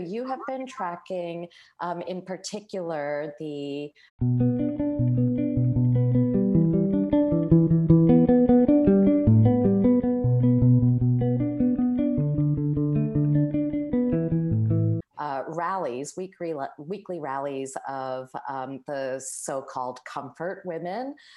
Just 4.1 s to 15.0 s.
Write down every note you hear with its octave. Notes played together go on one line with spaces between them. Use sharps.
B2
B3
D4
D4
B2
B3
D4
B2
B2
B3
B3
G3
E3
G3
D4
D4
E3
E3
E3
E3
B3
B3
B3
D4
G3
D4
A2
B3
G3
B3
B3
B2
B3
B2
B2
B2
B3
D4
B3
B3
D4
D3
D3
D3
D3
A3
D3
D4
D4
D4
B3
E3
E3
A2
E3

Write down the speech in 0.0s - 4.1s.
You have been tracking, um, in particular, the